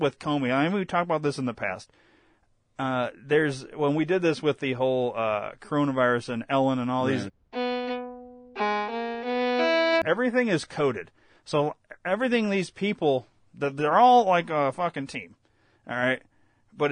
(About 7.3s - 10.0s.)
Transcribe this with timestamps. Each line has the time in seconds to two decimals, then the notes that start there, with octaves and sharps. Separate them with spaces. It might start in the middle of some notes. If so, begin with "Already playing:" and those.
7.53 B3
8.56 G#3
8.90 A#3
9.25 B3
9.59 E4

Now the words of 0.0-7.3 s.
with Comey. I mean, we talked about this in the past. Uh, there's when we did this with the whole uh, coronavirus and Ellen and all these,